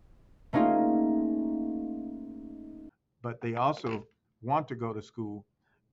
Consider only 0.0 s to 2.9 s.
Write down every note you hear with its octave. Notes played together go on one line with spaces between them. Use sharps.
A3 A#3 C#4 D#4 F4 G#4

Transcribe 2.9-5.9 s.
but they also want to go to school